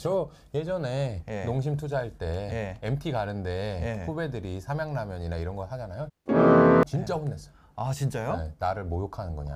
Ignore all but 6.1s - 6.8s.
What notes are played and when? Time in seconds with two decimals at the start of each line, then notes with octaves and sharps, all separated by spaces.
6.28 F2 C3 E3 A#3 C#4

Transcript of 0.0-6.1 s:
저 예전에 예. 농심 투자할 때 예. MT 가는데 예. 후배들이 삼양라면이나 이런 거 하잖아요.